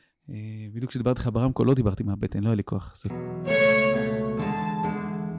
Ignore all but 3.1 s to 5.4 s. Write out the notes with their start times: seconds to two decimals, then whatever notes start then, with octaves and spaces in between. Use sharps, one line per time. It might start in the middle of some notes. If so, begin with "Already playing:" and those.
Already playing: E2 B2 F#3 B3
3.47 C#2 B2 A3 C#5
3.92 C#2 B2 A3
4.37 E2 D3 G#3 A5
4.83 E2 D3 G#3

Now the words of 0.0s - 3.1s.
אה, בדיוק כשדיברתי לך ברמקול לא דיברתי מהבטן, לא היה לי כוח, כן.